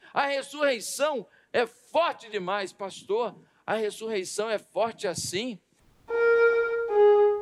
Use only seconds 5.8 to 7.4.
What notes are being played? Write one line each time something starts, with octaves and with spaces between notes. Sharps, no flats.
A#4
G#4